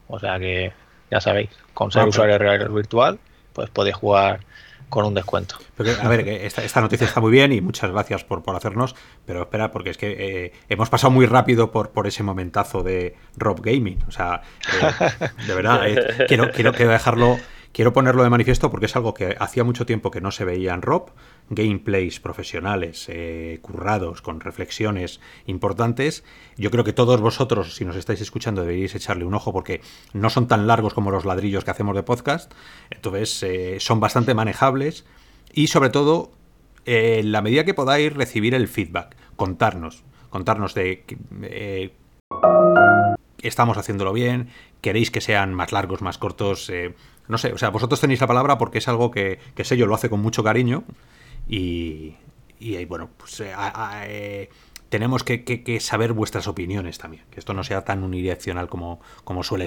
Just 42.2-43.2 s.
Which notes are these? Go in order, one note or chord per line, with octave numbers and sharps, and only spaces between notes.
C#6
F3 D#5 D#6
F3
G#2 F5 F6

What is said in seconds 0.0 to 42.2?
O sea que ya sabéis, con ser usuario de real o virtual, pues podéis jugar con un descuento. a ver, esta, esta, noticia está muy bien y muchas gracias por, por hacernos, pero espera, porque es que eh, hemos pasado muy rápido por, por ese momentazo de Rob Gaming. O sea, eh, de verdad, eh, quiero, quiero, quiero dejarlo Quiero ponerlo de manifiesto porque es algo que hacía mucho tiempo que no se veía en Rob. Gameplays profesionales, eh, currados, con reflexiones importantes. Yo creo que todos vosotros, si nos estáis escuchando, deberíais echarle un ojo porque no son tan largos como los ladrillos que hacemos de podcast. Entonces, eh, son bastante manejables y sobre todo, eh, en la medida que podáis recibir el feedback, contarnos, contarnos de que